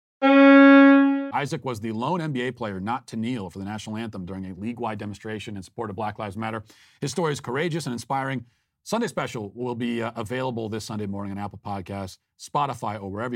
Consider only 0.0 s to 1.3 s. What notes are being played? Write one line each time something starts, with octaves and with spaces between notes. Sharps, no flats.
C#4